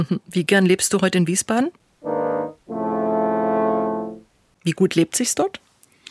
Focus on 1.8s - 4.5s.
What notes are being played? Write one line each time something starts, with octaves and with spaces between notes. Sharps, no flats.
G#2 D#3 A#3 D4 D#4 B4
F2 A2 C#3 F3 A3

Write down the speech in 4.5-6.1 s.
Wie gut lebt sich's dort?